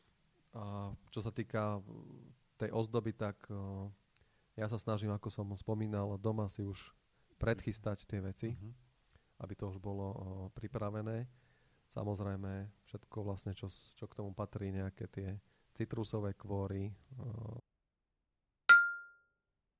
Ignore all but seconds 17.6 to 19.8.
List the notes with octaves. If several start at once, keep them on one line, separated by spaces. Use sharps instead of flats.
F6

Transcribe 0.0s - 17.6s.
A čo sa týka tej ozdoby, tak ja sa snažím, ako som spomínal, doma si už predchystať tie veci, uh-huh. aby to už bolo pripravené. Samozrejme, všetko vlastne, čo, čo k tomu patrí, nejaké tie citrusové kvôry,